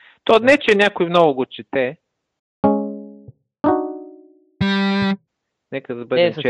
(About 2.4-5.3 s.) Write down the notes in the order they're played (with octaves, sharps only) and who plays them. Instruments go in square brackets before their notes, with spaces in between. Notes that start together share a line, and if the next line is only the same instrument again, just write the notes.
[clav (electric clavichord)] G#3 C#4
D4 D#4 F#4
[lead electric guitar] G3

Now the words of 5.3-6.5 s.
Нека да бъдем е, честни.